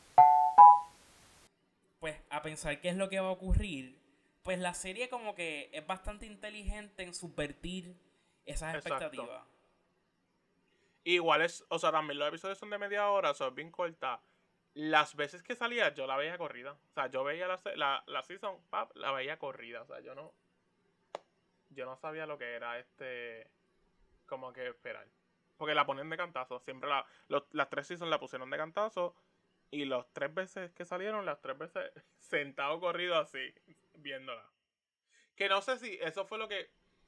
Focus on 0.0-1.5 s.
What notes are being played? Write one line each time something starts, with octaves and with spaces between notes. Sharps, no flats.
F#5 A5
G#5 B5